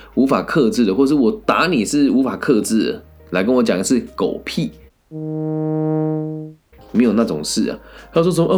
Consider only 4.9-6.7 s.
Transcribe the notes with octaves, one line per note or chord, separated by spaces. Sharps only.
D#3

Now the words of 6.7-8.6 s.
没有那种事啊！他说什么啊？